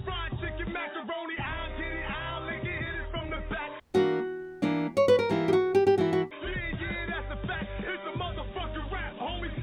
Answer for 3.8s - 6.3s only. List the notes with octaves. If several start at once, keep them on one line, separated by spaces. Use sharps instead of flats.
E3 A#3 D4 F#4
E3 A#3 D4
C#5
B4
A#4
E3 A#3 E4 G4
G4
F#4
G4
G4
E3 A#3 E4 F#4
F#4